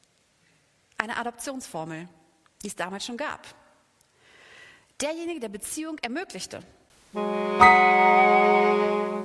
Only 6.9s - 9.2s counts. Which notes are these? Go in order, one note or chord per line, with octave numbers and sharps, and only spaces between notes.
F#3 G#3
F#5 A#5 D#6 B6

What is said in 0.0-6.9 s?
eine Adoptionsformel, die es damals schon gab. Derjenige, der Beziehung ermöglichte.